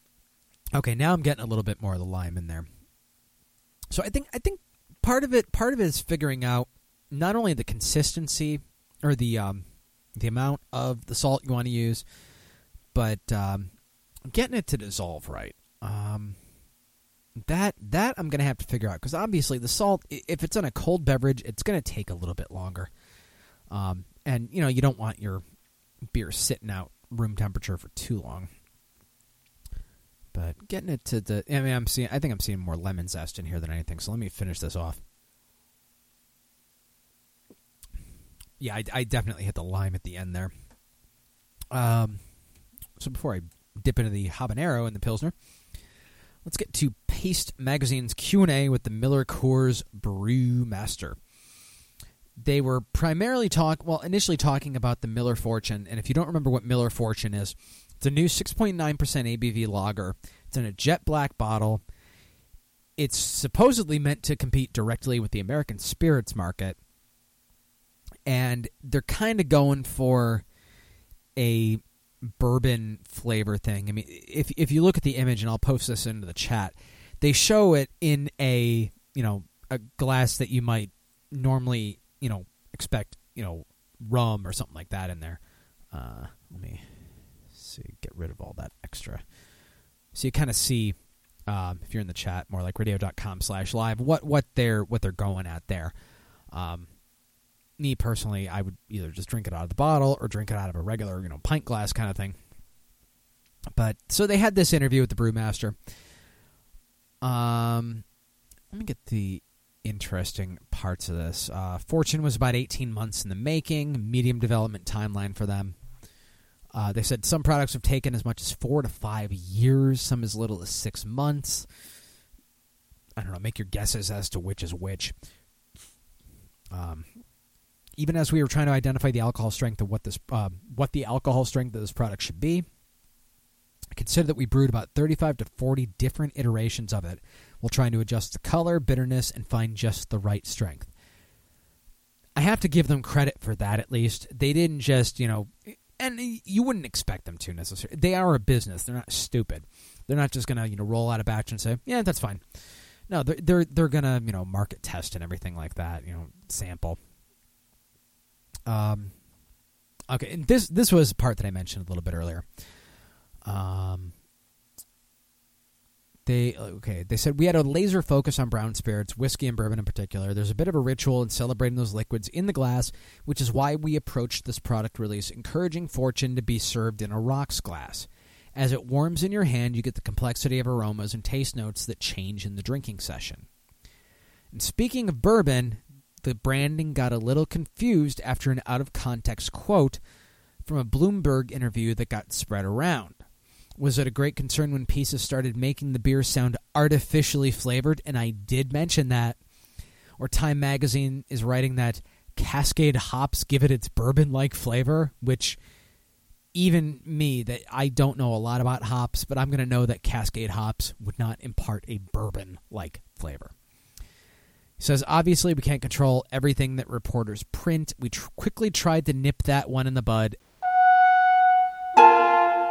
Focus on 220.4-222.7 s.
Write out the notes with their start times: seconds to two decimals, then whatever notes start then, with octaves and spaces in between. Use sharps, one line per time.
220.63 F#5
221.97 F4 A#4 G#5 A5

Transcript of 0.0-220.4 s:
Okay, now I'm getting a little bit more of the lime in there. So I think I think part of it part of it is figuring out not only the consistency or the um, the amount of the salt you want to use, but um, getting it to dissolve right. Um, that that I'm gonna have to figure out because obviously the salt, if it's in a cold beverage, it's gonna take a little bit longer. Um, and you know you don't want your beer sitting out room temperature for too long. But getting it to the, I mean, I'm seeing, I think I'm seeing more lemon zest in here than anything. So let me finish this off. Yeah, I, I definitely hit the lime at the end there. Um, so before I dip into the habanero and the pilsner, let's get to Paste Magazine's Q and A with the Miller Coors Brew Master. They were primarily talk, well, initially talking about the Miller Fortune, and if you don't remember what Miller Fortune is, it's a new 6.9% ABV lager. It's in a jet black bottle. It's supposedly meant to compete directly with the American spirits market. And they're kind of going for a bourbon flavor thing. I mean, if if you look at the image and I'll post this into the chat, they show it in a, you know, a glass that you might normally, you know, expect, you know, rum or something like that in there. Uh, let me see, get rid of all that extra. So you kind of see, um, if you're in the chat, more like radio.com slash live, what, what they're, what they're going at there. Um, me personally, I would either just drink it out of the bottle or drink it out of a regular, you know, pint glass kind of thing. But so they had this interview with the brewmaster. Um, let me get the interesting parts of this. Uh, Fortune was about 18 months in the making, medium development timeline for them. Uh, they said some products have taken as much as four to five years, some as little as six months. I don't know. Make your guesses as to which is which. Um, even as we were trying to identify the alcohol strength of what this, uh, what the alcohol strength of this product should be, consider that we brewed about 35 to 40 different iterations of it while trying to adjust the color, bitterness, and find just the right strength. I have to give them credit for that at least. They didn't just, you know, and you wouldn't expect them to necessarily. They are a business. They're not stupid. They're not just gonna you know roll out a batch and say yeah that's fine. No, they're they're they're gonna you know market test and everything like that. You know sample. Um, okay, and this this was part that I mentioned a little bit earlier. Um, they okay. They said we had a laser focus on brown spirits, whiskey and bourbon in particular. There's a bit of a ritual in celebrating those liquids in the glass, which is why we approached this product release, encouraging Fortune to be served in a rocks glass. As it warms in your hand, you get the complexity of aromas and taste notes that change in the drinking session. And speaking of bourbon, the branding got a little confused after an out of context quote from a Bloomberg interview that got spread around. Was it a great concern when pieces started making the beer sound artificially flavored? And I did mention that. Or Time Magazine is writing that Cascade hops give it its bourbon like flavor, which even me, that I don't know a lot about hops, but I'm going to know that Cascade hops would not impart a bourbon like flavor. He says, obviously, we can't control everything that reporters print. We tr- quickly tried to nip that one in the bud.